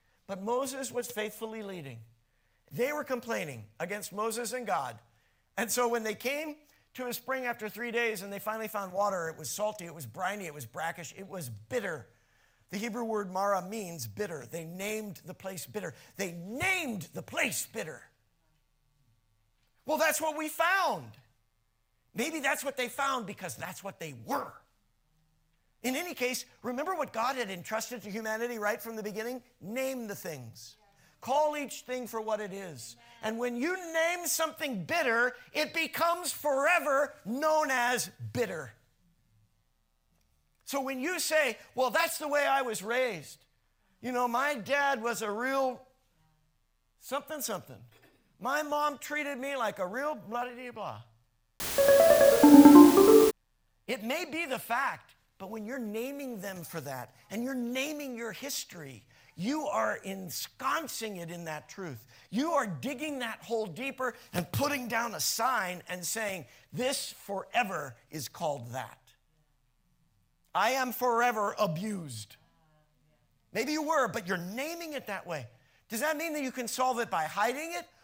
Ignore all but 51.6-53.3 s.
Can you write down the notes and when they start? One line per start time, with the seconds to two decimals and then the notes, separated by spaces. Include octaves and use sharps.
51.78 C#5
51.88 C#5
52.00 E5
52.10 D5
52.21 C#5
52.32 A#4
52.43 D4
52.54 C#4
52.65 D4
52.75 F4
52.97 G4
53.08 A4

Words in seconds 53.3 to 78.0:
It may be the fact, but when you're naming them for that and you're naming your history, you are ensconcing it in that truth. You are digging that hole deeper and putting down a sign and saying, This forever is called that. I am forever abused. Maybe you were, but you're naming it that way. Does that mean that you can solve it by hiding it